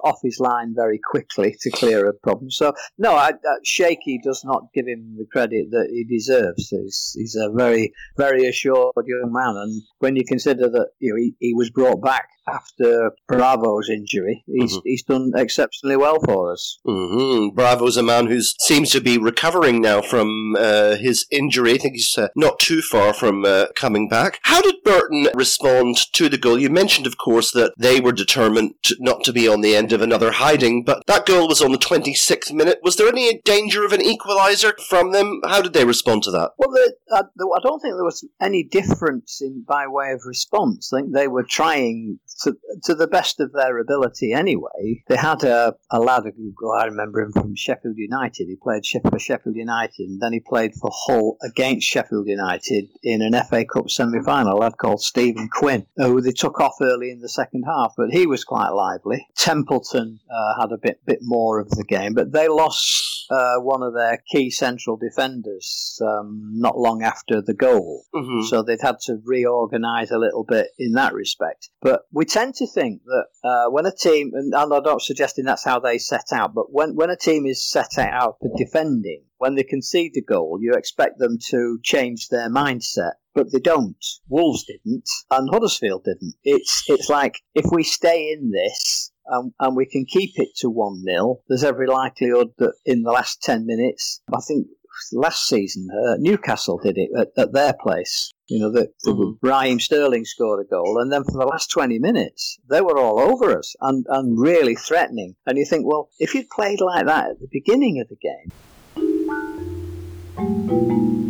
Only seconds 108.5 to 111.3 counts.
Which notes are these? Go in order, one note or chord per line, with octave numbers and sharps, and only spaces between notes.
D#4 E4 F#4 G#4
A5 D6 F6 F#6
F2
G#2 F#3 G#3 A3 G4
B2 A#3 E4 F4 B4 G5
G#3 A#3 D#4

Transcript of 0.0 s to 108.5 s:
off his line very quickly to clear a problem. So no, I, uh, Shaky does not give him the credit that he deserves. He's, he's a very, very assured young man, and when you consider that you know he, he was brought back after Bravo's injury, he's Mhm. he's done exceptionally well for us. hmm Bravo's a man who seems to be recovering now from uh, his injury. I think he's uh, not too far from uh, coming back. How did Burton respond to the goal? You mentioned, of course, that they were determined not to be on the end of another hiding, but that goal was on the 26th minute. Was there any danger of an equaliser from them? How did they respond to that? Well, the, uh, the, I don't think there was any difference in by way of response. I think they were trying to, to the best of their ability anyway. They had a, a lad I remember him from Sheffield United. He played for Sheffield United and then he played for Hull against Sheffield United in an FA Cup semi final, a lad called Stephen Quinn, who they took off early in the second half, but he was quite lively. Templeton uh, had a bit, bit more of the game, but they lost uh, one of their key central defenders um, not long after the goal. hmm So they've had to reorganise a little bit in that respect. But we tend to think that uh, when a team, and I'm not suggesting that's how they set out, but when, when a team is set out for defending, when they concede a goal, you expect them to change their mindset. But they don't. Wolves didn't, and Huddersfield didn't. It's it's like if we stay in this um, and we can keep it to one 0 there's every likelihood that in the last ten minutes, I think last season uh, Newcastle did it at, at their place. You know, that Mhm. Raheem Sterling scored a goal, and then for the last 20 minutes, they were all over us and, and really threatening. And you think, well, if you'd played like that at the beginning of the game,